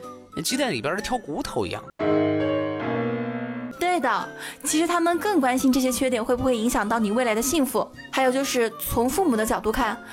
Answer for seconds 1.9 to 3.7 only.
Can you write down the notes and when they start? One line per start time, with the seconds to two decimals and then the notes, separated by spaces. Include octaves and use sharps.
1.99 G#2 D#3 G#3 E5
2.40 C#5
2.80 B1 B2 A#3 C#4